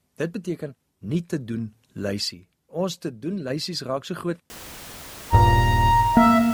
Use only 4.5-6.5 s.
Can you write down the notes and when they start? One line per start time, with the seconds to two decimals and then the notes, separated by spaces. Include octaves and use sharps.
5.33 D#1 G2 A#2 A#5
6.17 A#3 E5